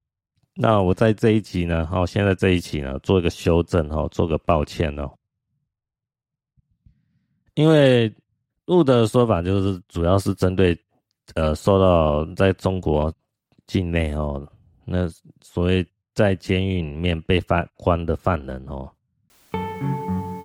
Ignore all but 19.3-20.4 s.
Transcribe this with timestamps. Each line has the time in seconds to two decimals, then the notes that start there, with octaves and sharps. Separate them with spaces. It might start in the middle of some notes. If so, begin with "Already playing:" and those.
19.54 F#2 A4
19.81 C#3 F#3
20.08 F#2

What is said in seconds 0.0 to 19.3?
那我在这一集呢，好，现在这一集呢，做一个修正哦，做个抱歉哦。因为路的说法就是主要是针对呃，受到在中国境内哦，那所谓在监狱里面被犯关的犯人哦，